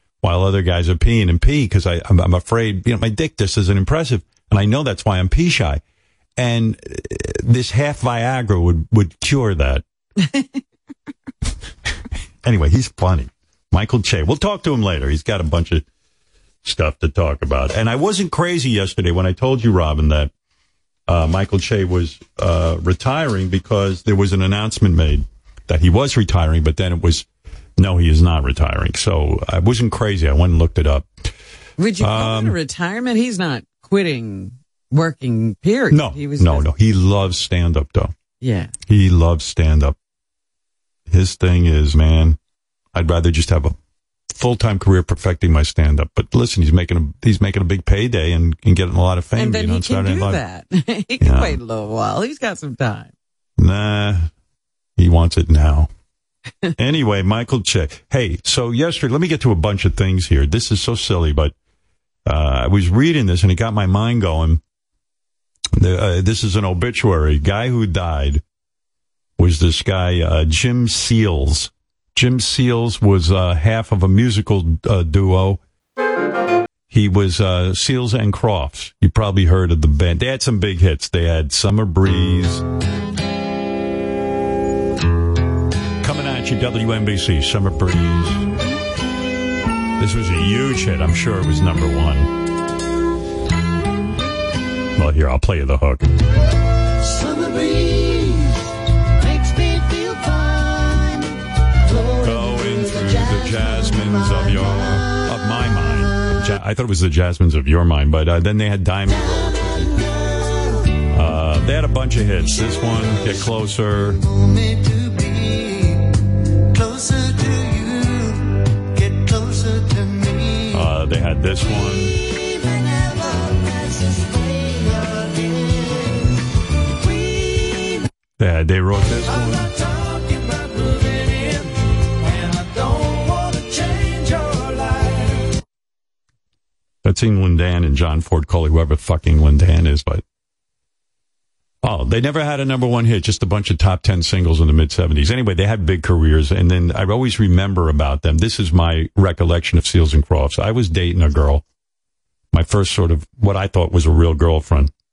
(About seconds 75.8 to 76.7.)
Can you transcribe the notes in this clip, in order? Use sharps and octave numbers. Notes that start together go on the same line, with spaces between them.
B3 G#4 A4 C5
D3 F#3 G#3 D4 F4
G3 A#3 C4 F4
A2 F4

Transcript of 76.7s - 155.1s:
He was uh, Seals and Crofts. You probably heard of the band. They had some big hits. They had Summer Breeze. At WNBC, Summer Breeze. This was a huge hit. I'm sure it was number one. Well, here, I'll play you the hook. Summer breeze makes me feel fine. Going through the jasmines of your, of my mind. Ja- I thought it was the jasmines of your mind, but uh, then they had Diamond. Uh, they had a bunch of hits. This one, Get Closer. Uh, they had this one. We They, wrote this one. That's England Dan and John Ford Coley, whoever fucking England Dan is, but. Oh, they never had a number one hit, just a bunch of top 10 singles in the mid 70s. Anyway, they had big careers, and then I always remember about them. This is my recollection of Seals and Crofts. I was dating a girl, my first sort of what I thought was a real girlfriend.